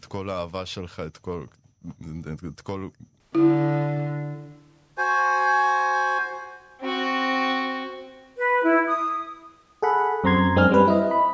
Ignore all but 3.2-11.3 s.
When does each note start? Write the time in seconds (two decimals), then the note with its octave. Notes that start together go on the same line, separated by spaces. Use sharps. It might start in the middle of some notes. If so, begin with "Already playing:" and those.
3.35 D3 E4
4.98 F#4 C5 G#5
6.81 C4 F#4
8.37 B4
8.63 E4
8.88 D#6
9.82 G#4 A4 F#5 B5
10.24 F#2 C4 A#5 C6 G#6
10.56 F#2 G#3 C4 D4 G#4 F6
10.71 G3 C4 B4
10.88 E4 D#5
11.11 B5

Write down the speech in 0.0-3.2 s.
כל האהבה שלך, את כל... את כל,